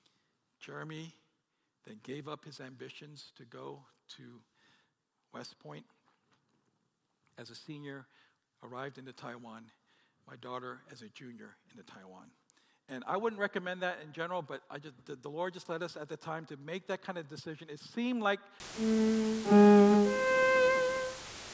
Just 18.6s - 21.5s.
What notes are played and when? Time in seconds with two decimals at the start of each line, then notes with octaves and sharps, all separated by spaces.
18.78 A3
19.47 G#3
20.09 C5